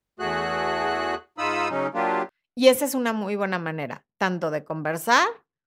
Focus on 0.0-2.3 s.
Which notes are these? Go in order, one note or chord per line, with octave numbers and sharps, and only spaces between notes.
E2 A3 F#4 G#4 F#6
G#2 D#4 F4 B5 D#6 E6
C#3 F#3 C#4 D#4
F#3 A#3 D4 F4 G4